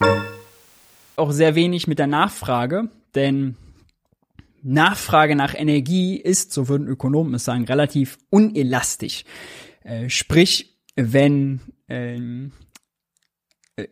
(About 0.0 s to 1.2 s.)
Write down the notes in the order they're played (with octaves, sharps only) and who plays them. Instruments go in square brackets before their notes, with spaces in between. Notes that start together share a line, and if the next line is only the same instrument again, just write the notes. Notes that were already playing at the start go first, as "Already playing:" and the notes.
[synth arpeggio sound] G#2 A#4 C#5 A6 E7